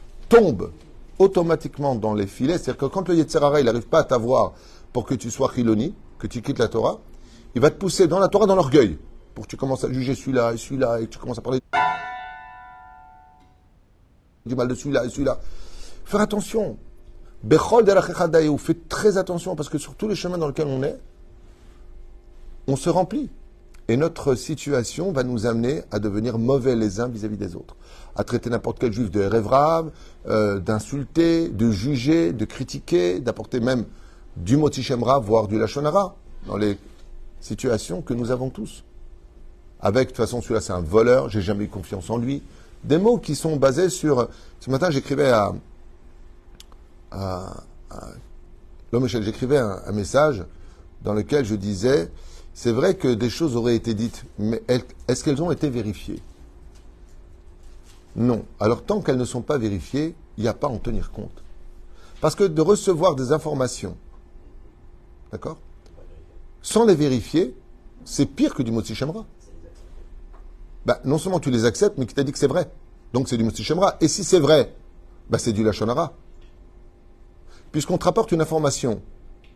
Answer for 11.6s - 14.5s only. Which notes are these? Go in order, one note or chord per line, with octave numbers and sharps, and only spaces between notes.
F5 F#5 A5 B5